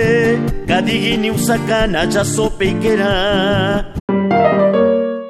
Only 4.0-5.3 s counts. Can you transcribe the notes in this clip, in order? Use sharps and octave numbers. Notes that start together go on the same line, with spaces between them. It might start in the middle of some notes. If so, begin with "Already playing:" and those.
G3
D#3 F5
E5
D#5
G3
D5
A#3 C#5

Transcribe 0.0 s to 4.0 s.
Kadigini usakana ya sopeikera